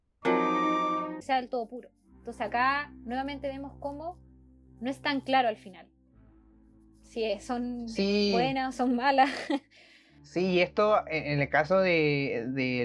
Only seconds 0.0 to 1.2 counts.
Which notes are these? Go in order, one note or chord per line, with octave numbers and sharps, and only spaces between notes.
F3 F#3 C4 D#4 A#4 D6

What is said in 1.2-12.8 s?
sea del todo puro. Entonces acá nuevamente vemos cómo no es tan claro al final. Si son buenas o son malas. Sí, esto en el caso de,